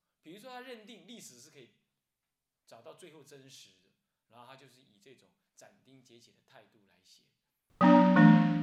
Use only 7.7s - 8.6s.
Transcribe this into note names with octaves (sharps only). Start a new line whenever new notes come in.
F#3 B3 D4
E3 A3 D4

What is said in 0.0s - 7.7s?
比如说，他认定历史是可以找到最后真实的，然后他就是以这种斩钉截铁的态度来写。